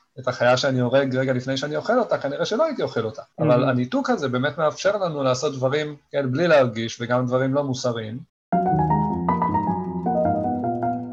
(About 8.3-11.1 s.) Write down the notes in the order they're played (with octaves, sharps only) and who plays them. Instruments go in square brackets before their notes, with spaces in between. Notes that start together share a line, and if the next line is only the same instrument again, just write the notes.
[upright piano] F#3 F5
F#5
D#2
G#5
G#3 A#5
F2
A#3 B5
B5
G#2
A#5
F#3 G#5
F2
A#3 F#5
D#5
G#2 F5
D#5
B3 F#5
A#2 F5
B3 F5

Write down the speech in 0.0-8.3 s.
את החיה שאני הורג רגע לפני שאני אוכל אותה, כנראה שלא הייתי אוכל אותה. Mhm. אבל הניתוק הזה באמת מאפשר לנו לעשות דברים, כן, בלי להרגיש, וגם דברים לא מוסריים.